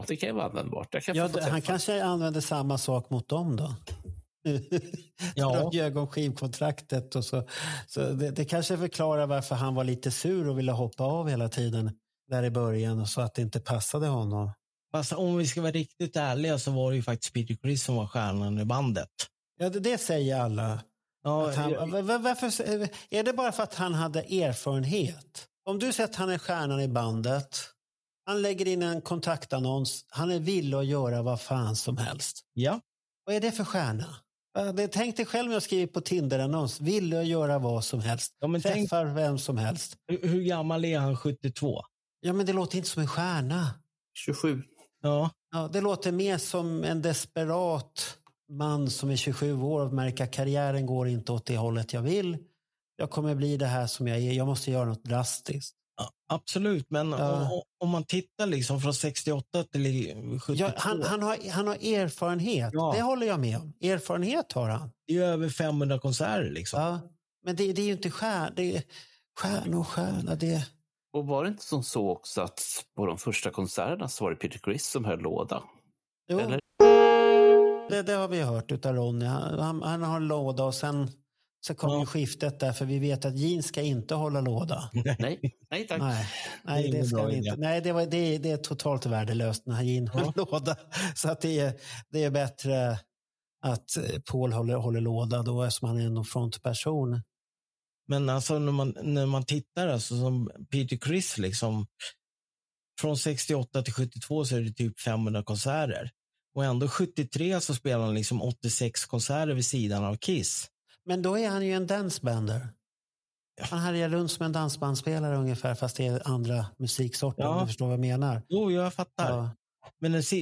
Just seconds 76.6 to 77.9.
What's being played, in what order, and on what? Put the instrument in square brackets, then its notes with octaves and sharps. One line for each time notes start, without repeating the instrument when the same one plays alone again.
[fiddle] A#3 [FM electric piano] G#4